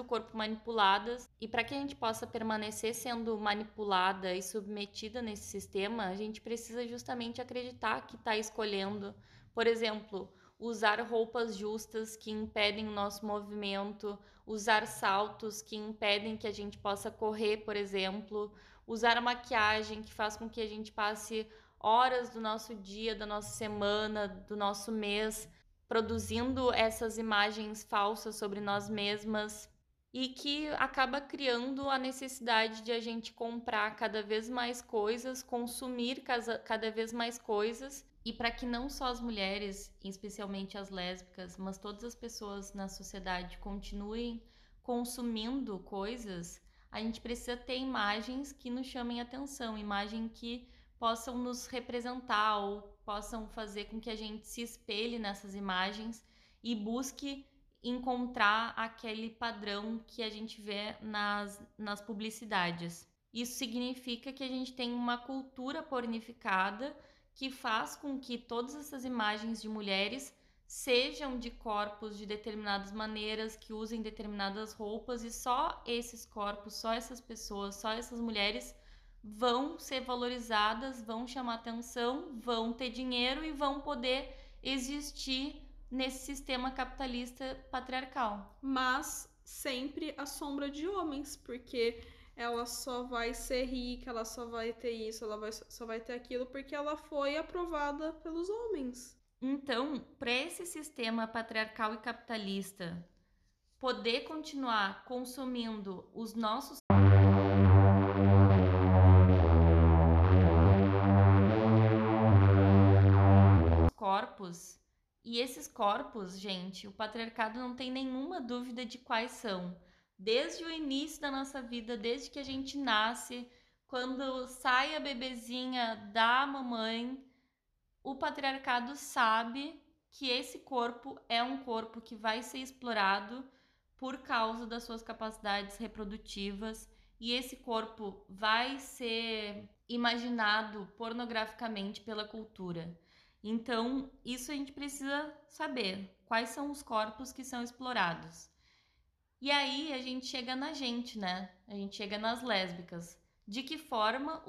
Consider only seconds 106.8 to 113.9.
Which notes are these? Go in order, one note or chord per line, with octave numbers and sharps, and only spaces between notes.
G2
F#2
G2
G2
F#2
F#2
E2
F#2
E2
G2
A2
G2
E2